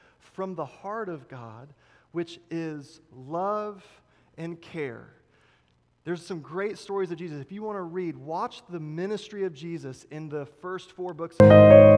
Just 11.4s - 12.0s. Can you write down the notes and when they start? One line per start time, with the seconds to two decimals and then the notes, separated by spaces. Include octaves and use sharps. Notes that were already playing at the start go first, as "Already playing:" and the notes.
Already playing: G#2 D#3 C5
11.50 D#5
11.70 C#5